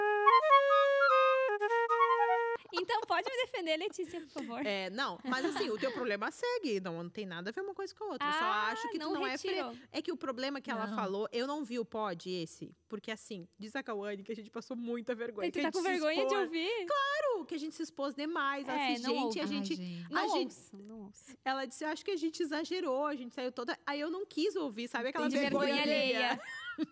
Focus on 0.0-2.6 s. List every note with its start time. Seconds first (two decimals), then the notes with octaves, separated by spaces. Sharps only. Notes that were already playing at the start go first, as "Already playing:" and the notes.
Already playing: G#4
0.26 C#6
0.30 A#4 C6
0.41 D#5
0.50 C#5 C#6
0.70 D#6
1.00 F6
1.09 C5 D#6
1.49 G#4
1.60 G#4
1.69 A#4
1.89 A#4 D#6
1.99 C#6
2.08 C6
2.18 G#5
2.28 F#5